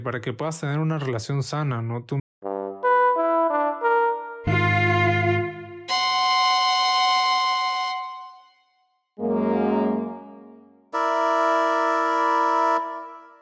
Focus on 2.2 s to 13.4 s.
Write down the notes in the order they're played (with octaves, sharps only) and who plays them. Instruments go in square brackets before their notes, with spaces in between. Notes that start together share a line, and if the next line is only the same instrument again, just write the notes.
[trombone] G2
B4
E4
D4
A#4
[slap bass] G#2 D#3 [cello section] F4
[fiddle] F#5 C6
[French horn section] F#2 G#3 A#3
[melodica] E4 A#4 D5 E5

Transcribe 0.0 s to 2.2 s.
para que puedas tener una relación sana, ¿no? Tú